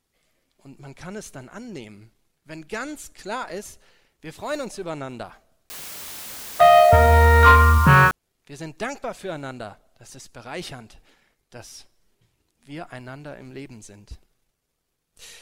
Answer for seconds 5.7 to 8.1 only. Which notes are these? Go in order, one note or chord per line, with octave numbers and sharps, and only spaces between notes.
D#5 F5
D#2 A#4
C6 D6 F6
C#3 F#3